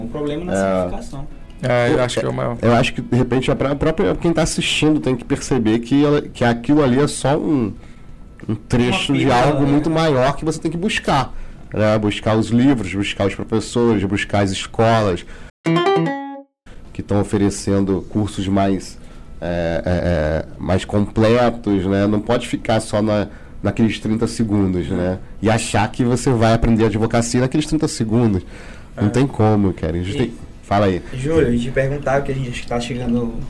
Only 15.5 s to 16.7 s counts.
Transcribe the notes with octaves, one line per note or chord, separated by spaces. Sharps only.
E3
F4
G4
E3
C#4